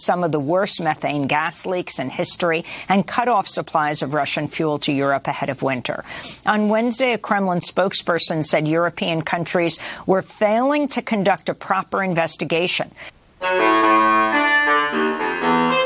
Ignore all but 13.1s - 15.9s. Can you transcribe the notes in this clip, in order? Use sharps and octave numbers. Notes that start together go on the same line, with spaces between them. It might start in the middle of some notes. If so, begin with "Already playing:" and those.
F#3
A2
A2
D4
D3
D#2
F2
E2
C5